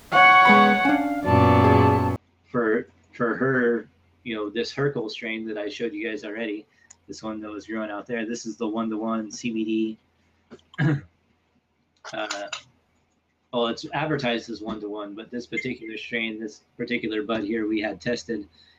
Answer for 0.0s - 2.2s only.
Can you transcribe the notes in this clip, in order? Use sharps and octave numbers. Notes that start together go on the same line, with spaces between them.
C#5 F#5 C#6
G#3 B3 B5
C#4 D4 F5
F#2 A#2 B3 D5 A5
G#4